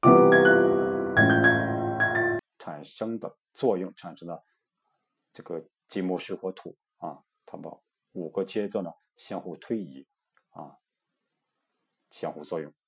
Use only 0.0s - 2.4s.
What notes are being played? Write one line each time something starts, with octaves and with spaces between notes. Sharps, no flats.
C3 E3 G3 B3 D6
G#6
F#6
A2 E3 G#3 C#4 G#6
G6
G#6
G#6
A6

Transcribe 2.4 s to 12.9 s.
产生的作用，产生了这个金木水火土啊，它们五个阶段的相互推移啊。相互作用，